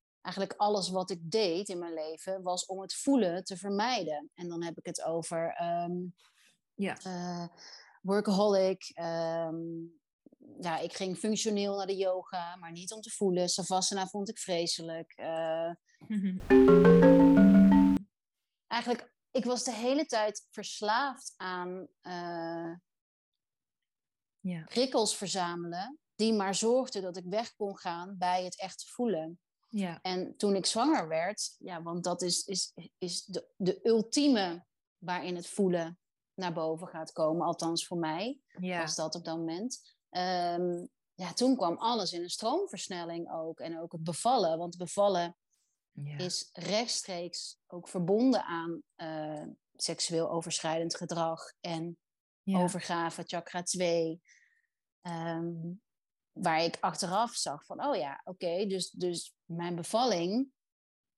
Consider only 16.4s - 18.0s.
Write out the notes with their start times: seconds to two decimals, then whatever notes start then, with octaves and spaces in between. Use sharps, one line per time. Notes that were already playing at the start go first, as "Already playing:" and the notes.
16.50 C4 G4
16.68 F3 G#4
16.85 F3 A#4
17.02 C#4 C5
17.19 C#4
17.37 G3
17.55 G3
17.72 C#4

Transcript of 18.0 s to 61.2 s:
eigenlijk, ik was de hele tijd verslaafd aan uh, ja. prikkels verzamelen die maar zorgde dat ik weg kon gaan bij het echt voelen. Ja. En toen ik zwanger werd, ja, want dat is, is, is de, de ultieme waarin het voelen naar boven gaat komen, althans voor mij ja. was dat op dat moment. Um, ja, toen kwam alles in een stroomversnelling ook. En ook het bevallen, want bevallen ja. is rechtstreeks ook verbonden aan uh, seksueel overschrijdend gedrag en overgave, chakra 2. Ehm, waar ik achteraf zag van, oh ja, oké, dus, dus mijn bevalling,